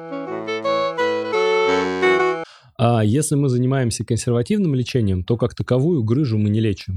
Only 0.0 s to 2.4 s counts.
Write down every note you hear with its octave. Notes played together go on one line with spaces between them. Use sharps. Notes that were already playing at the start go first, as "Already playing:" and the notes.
Already playing: E3
C#4
A2 F#4
A4
E3 C#5
A2 B4
B4
F#3 A4
F#2
E3 F#4
F#4